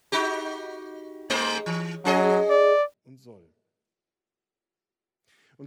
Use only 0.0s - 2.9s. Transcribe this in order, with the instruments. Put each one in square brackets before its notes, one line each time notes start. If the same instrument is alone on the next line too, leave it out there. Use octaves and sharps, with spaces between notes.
[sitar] D#4 F#4 G4
G#2 A3 C5
E3
[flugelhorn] F#3 [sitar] C#4 G#4 D#5
[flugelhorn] D5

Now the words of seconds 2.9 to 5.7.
und soll. Und